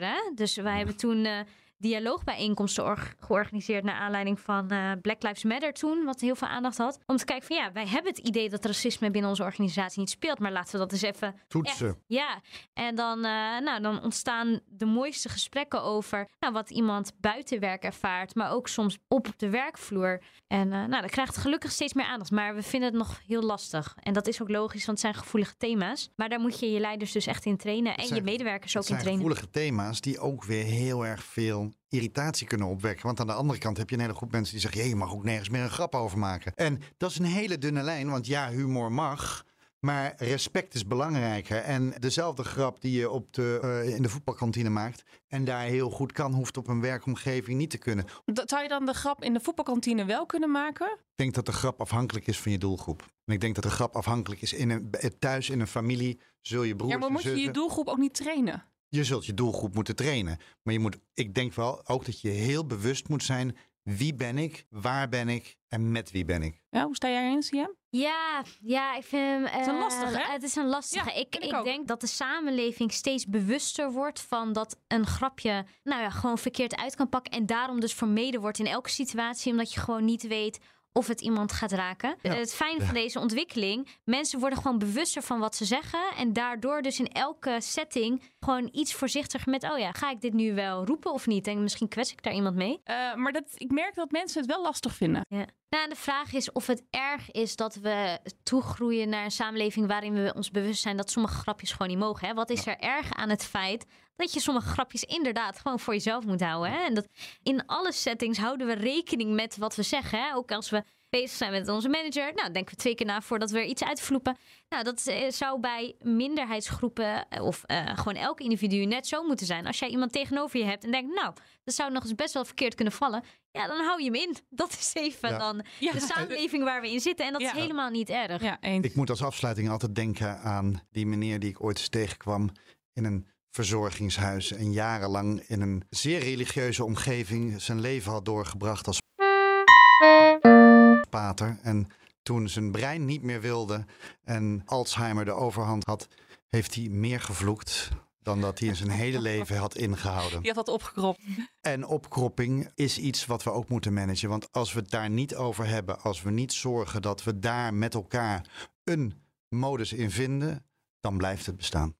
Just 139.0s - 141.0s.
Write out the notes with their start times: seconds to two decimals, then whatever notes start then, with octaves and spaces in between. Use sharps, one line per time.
139.20 G4
139.68 B5 C6 A#6
140.01 D#4
140.45 A#3 D5